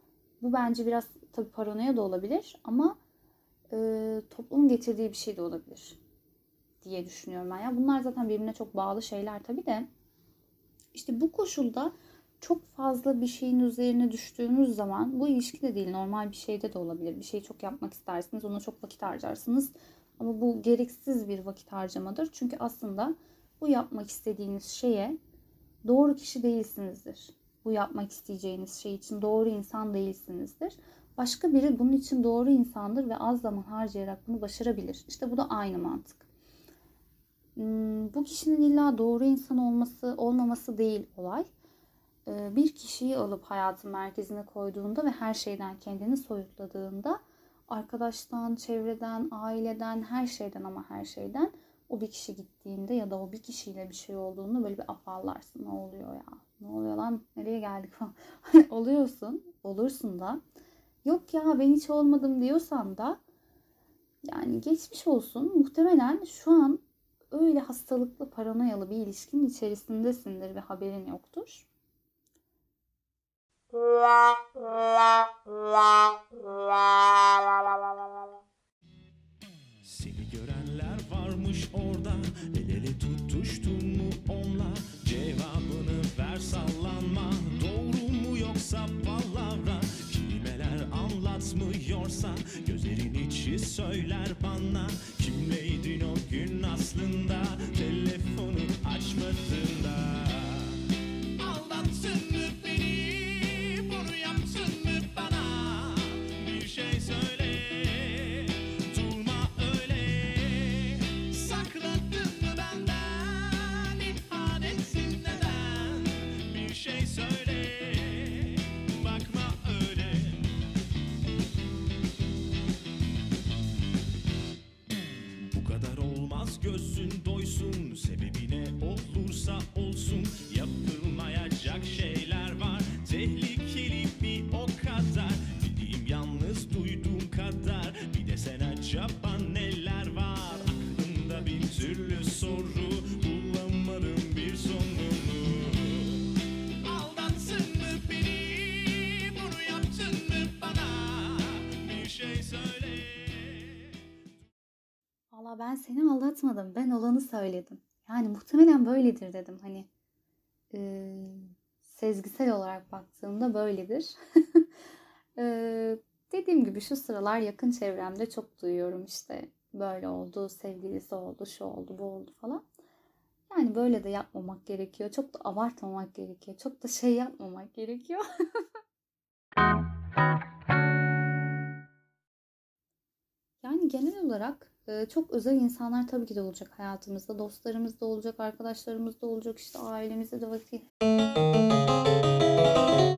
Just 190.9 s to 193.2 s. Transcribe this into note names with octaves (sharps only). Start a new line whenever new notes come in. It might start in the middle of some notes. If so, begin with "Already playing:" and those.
A3
C#4
D#3
A3
C#3 G#4
C4 G#4
C#3 A4
C#3 D#4
C#3 E4
E3
C#4
C4 D#4
C#3 E4
F#4